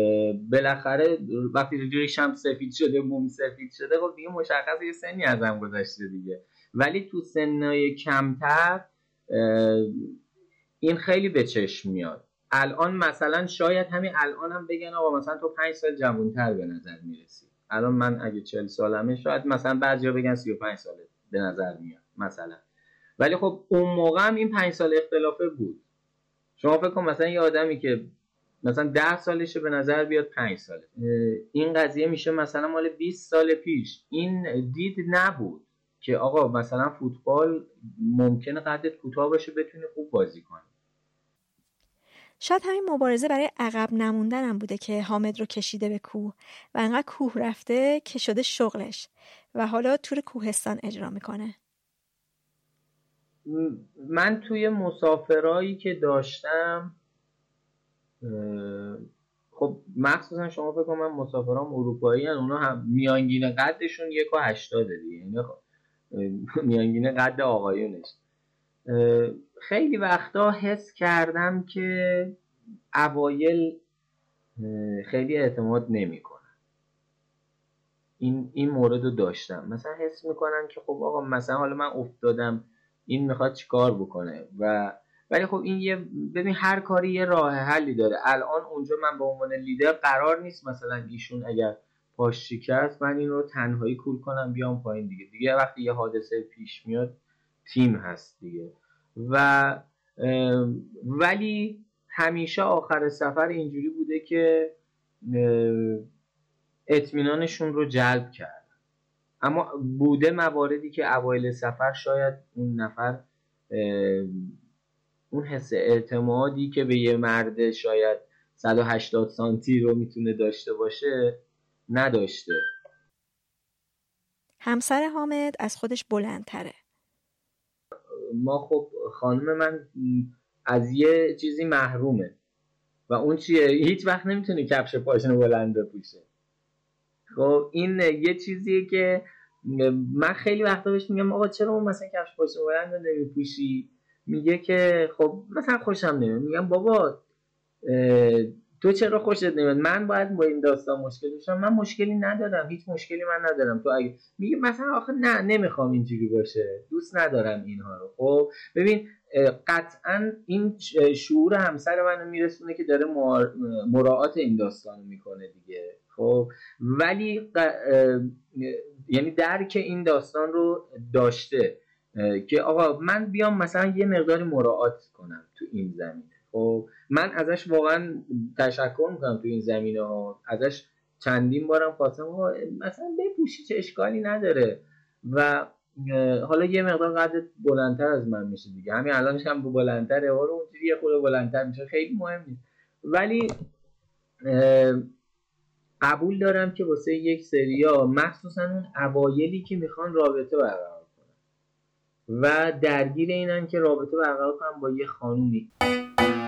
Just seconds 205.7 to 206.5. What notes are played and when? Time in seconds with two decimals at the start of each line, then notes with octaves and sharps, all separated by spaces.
205.81 B3
206.18 A#2 B3